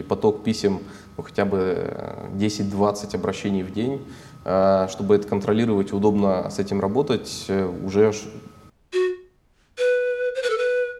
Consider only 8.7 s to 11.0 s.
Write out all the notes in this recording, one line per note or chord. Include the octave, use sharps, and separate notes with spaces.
F#4
B4
C5
B4
A4
B4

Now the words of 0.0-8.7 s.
поток писем ну, хотя бы 10-20 обращений в день, чтобы это контролировать, удобно с этим работать, э, уже